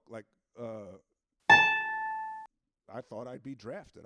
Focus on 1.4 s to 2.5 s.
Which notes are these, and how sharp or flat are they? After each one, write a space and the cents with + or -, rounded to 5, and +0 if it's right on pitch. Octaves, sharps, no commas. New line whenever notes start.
A5 -5